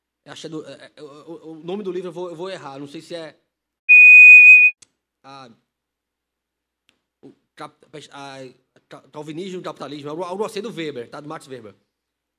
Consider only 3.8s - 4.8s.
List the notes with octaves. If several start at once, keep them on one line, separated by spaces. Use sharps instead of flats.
D#7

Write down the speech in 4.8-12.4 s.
a, o, a, a Calvinismo e Capitalismo, algo assim do Weber, tá? do Max Weber.